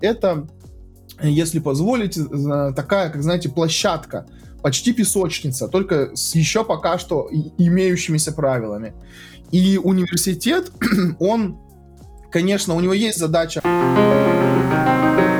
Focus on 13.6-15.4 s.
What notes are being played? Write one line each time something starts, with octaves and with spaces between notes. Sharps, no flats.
F3
C3
G#3
C#4
F3
C3
F#3
D#3
C4
D#4
F#3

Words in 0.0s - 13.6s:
это, если позволите, э, такая, как знаете, площадка, почти песочница, только с еще пока что имеющимися правилами. И университет, он, конечно, у него есть задача